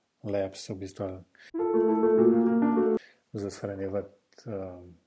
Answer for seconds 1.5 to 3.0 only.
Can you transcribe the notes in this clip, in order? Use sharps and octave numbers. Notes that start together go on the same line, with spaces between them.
E4
F4 A4
A3 F4
E4 A4
A3 F4
A#2 F#4
A#3
A#3
D4
A3 F#4